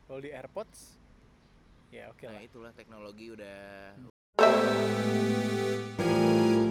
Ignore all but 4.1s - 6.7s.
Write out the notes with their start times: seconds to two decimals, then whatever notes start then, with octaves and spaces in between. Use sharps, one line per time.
4.39 A2 G#3 A3 B3 G4 A4 C5 E5
5.99 A2 E3 F3 G3 A3 A#4 G#5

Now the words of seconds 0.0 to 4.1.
kalau di AirPods ya oke Nah lah itulah teknologi udah Mhm.